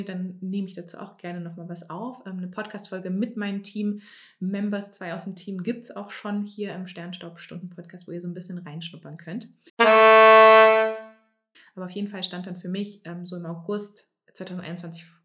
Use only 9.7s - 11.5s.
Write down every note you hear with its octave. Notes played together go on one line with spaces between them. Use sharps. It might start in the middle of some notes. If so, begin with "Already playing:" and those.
A#3
A3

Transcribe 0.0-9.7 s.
Dann nehme ich dazu auch gerne nochmal was auf. Ähm, eine Podcast-Folge mit meinen Team-Members, zwei aus dem Team, gibt's auch schon hier im Sternstaub-Stunden-Podcast, wo ihr so ein bisschen reinschnuppern könnt.